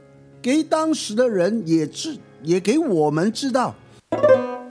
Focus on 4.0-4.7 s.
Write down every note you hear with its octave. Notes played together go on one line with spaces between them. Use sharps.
E4
C#5
D5
C5
B3